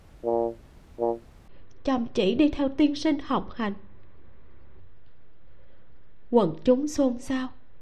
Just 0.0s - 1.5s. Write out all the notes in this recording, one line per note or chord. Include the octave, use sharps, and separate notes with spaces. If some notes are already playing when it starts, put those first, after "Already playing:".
A#2
A#2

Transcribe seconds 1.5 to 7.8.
chăm chỉ đi theo tiên sinh học hành. Quần chúng xôn xao,